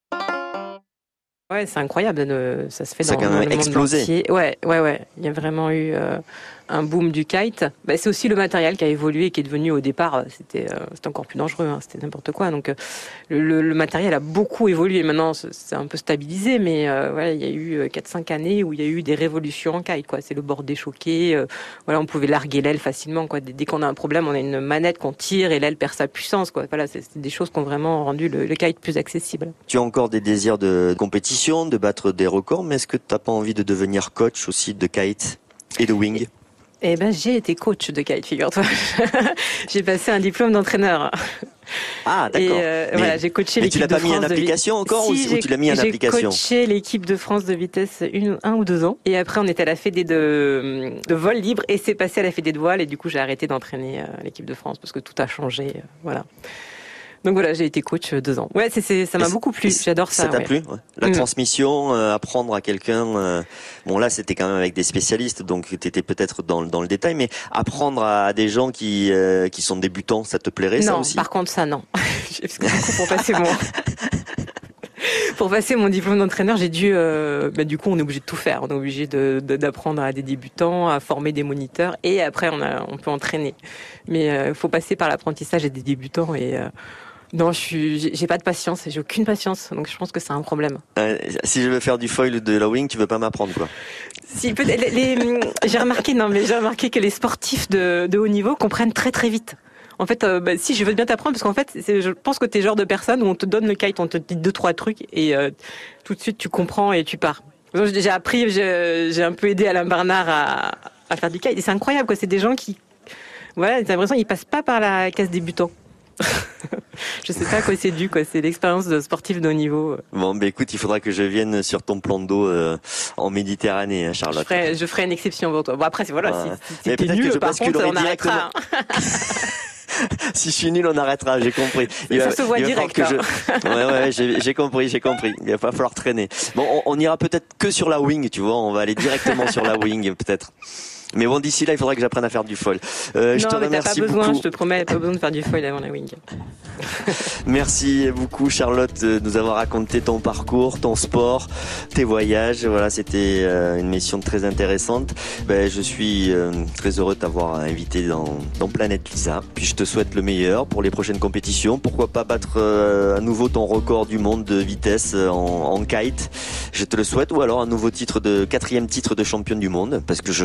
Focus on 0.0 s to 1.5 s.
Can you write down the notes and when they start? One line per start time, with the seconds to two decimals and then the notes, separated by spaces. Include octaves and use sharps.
0.12 G3 F4
0.20 G4
0.28 C#4 F4
0.54 G3